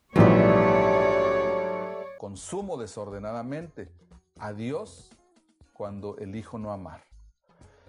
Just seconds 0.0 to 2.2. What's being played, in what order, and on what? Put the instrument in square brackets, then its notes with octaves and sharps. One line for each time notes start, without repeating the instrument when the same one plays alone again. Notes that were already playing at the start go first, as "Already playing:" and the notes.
[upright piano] A#1 E3 [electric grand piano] G#2 F#3 [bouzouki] G3 A3 [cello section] C#5 D5